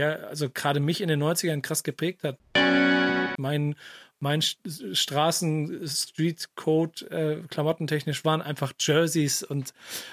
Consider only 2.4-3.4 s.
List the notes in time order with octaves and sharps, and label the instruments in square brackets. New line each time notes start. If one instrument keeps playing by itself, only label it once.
[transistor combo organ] F#3 B3 F#4 [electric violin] C#4 [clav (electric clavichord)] D5